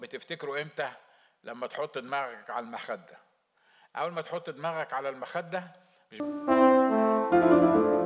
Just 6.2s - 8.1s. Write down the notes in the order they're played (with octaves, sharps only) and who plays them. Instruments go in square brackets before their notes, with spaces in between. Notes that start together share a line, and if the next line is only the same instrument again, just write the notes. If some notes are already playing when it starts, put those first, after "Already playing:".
Already playing: [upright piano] D4
[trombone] C4 [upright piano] E4
[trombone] A3
[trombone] F3 [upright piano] F4
[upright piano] E4
D4
E4
[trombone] F3 [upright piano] A3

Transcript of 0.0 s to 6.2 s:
بتفتكره إمتى؟ لما تحط دماغك على المخدة. أول ما تحط دماغك على المخدة مش